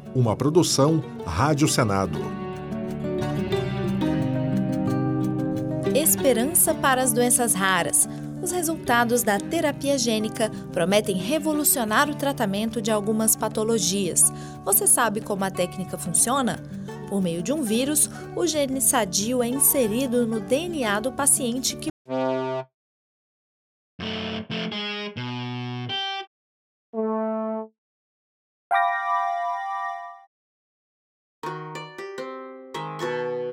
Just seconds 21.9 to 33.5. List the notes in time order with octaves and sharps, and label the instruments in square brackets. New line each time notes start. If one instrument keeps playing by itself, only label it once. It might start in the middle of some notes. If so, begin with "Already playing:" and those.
[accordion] C3
[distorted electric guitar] F#2 A3
F3 A3
G#3 G#4
B2
G4
[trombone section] A3
[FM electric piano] F5 G5 B5 D6 A#6
[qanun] D#3 F#4
D5
G4
C4
D#3 G#3 E5
B2 F#4 A5 C#6